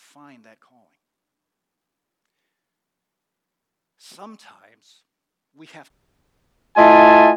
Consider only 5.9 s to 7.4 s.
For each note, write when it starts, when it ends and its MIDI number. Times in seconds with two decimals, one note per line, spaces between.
6.76 7.29 57
6.76 7.29 64
6.76 7.29 65
6.76 7.29 75
6.76 7.29 80
6.76 7.29 81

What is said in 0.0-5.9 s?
find that calling? Sometimes we have